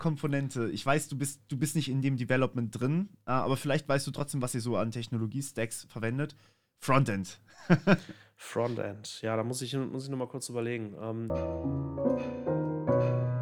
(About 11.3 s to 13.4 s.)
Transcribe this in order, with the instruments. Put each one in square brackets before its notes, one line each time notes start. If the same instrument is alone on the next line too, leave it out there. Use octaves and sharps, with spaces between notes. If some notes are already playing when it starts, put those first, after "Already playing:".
Already playing: [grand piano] E2 C#5 D#5
C#3
C#5
B3 C5 D5
D#3 A#4 C5
B2 B4 C#5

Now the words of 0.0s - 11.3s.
Komponente. Ich weiß, du bist, du bist nicht in dem Development drin, äh, aber vielleicht weißt du trotzdem, was ihr so an Technologie-Stacks verwendet. Frontend. Frontend, ja, da muss ich, muss ich nochmal kurz überlegen. Ähm,